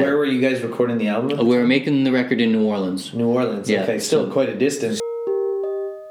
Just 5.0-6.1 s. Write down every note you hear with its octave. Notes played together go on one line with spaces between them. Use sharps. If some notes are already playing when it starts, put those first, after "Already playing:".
Already playing: A#4
G4
D#5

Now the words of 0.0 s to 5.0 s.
Where were you guys recording the album? we were making the record in New Orleans. New Orleans. Yeah. Okay, still So- quite a distance.